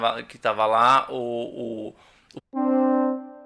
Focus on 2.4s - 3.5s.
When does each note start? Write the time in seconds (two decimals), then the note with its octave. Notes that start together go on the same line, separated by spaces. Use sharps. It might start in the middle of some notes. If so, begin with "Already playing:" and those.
2.55 C4 D4